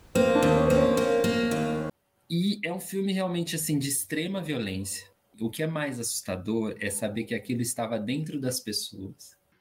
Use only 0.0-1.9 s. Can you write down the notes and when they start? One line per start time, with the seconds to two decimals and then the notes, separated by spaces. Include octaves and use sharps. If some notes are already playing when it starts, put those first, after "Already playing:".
0.15 A#3 C4
0.35 D4
0.42 D#2
0.55 C#4
0.67 A#3 C4
0.76 C#4
0.97 A#3
1.24 A#3
1.51 D#2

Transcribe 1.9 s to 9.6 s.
E é um filme realmente assim de extrema violência. O que é mais assustador é saber que aquilo estava dentro das pessoas